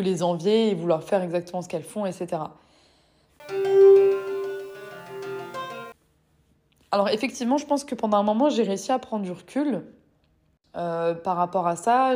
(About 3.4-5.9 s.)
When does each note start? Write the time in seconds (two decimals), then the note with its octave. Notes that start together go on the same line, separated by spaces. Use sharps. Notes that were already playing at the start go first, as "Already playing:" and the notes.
Already playing: D4
3.49 G3
3.65 G4
3.81 C4
3.96 G3
4.11 F4
4.27 D4
4.44 D4
4.59 D4
4.75 G#3
4.91 F3
5.06 C3
5.22 F3
5.39 A#3
5.54 C5
5.70 A#3